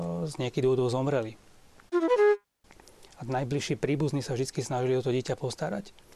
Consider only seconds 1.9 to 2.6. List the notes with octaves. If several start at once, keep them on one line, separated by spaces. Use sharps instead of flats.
F4
E4
B4
G#4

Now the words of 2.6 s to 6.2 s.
A najbližší príbuzní sa vždy snažili o to dieťa postarať.